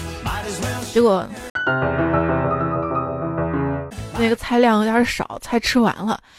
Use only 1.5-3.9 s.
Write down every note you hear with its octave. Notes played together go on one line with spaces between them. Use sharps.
F#6
C3 F6
E2
E3
E2 E6
C3
E2
D#6
E3 E6
D#6
E2
D6
C3 D#6
E2
E3
E2
C#3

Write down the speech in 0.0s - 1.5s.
结果